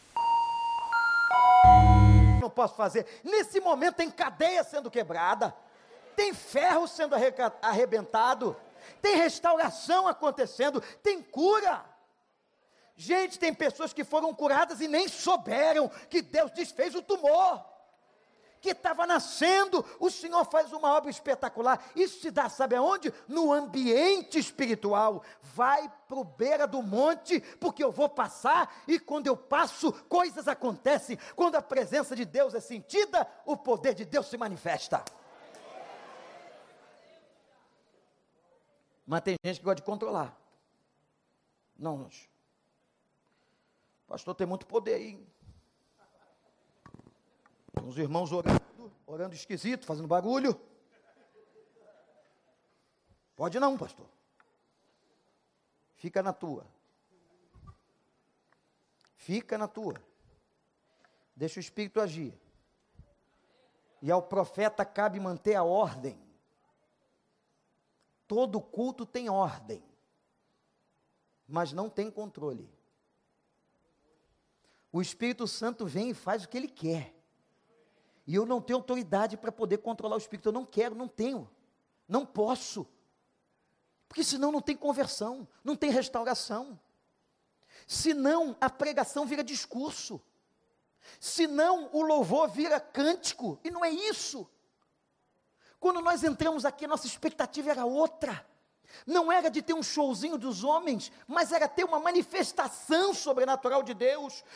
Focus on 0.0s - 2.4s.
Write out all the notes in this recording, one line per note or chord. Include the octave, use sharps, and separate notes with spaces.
A#5
F6
F#5 B5
C2 G#2